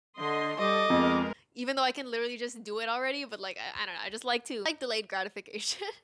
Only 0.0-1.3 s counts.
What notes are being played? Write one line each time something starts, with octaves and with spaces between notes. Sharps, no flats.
D3 D#5 C6
G3 A4 D#5 D6
F2 G#3 B3 A#4